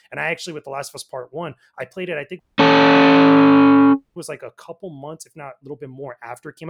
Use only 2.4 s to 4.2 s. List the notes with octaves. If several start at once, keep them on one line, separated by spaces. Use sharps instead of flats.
C#4 A4